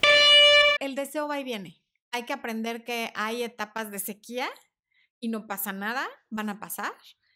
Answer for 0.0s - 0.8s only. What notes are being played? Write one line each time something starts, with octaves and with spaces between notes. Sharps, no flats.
D5